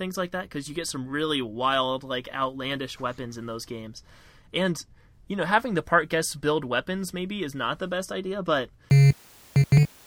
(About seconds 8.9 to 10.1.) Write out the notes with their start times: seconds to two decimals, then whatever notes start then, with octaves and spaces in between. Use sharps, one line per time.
8.91 C#3
9.56 C#3
9.72 C#3
9.77 D3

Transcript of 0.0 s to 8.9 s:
things like that because you get some really wild, like outlandish weapons in those games, and you know having the part guests build weapons maybe is not the best idea, but